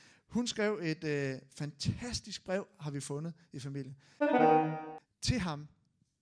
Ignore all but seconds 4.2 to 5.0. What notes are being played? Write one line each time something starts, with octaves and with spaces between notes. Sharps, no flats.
D4
D#4
B3
D#3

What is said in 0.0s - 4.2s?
Hun skrev et øh, fantastisk brev, har vi fundet i familien,